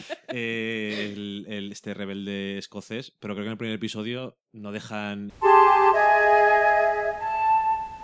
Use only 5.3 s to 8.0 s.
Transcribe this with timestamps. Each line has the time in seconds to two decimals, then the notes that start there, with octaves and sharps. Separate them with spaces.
5.42 G4 G#4 A5 C6
5.92 G#4 D#5 E5
7.19 A5